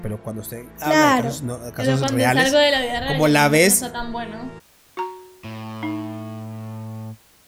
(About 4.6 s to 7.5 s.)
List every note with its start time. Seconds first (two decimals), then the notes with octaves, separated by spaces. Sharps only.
4.97 F#4 A#5
5.44 A2
5.83 D#4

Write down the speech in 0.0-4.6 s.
Pero cuando usted habla Claro. de casos, no- reales... es algo de la vida real, como la no tan bueno.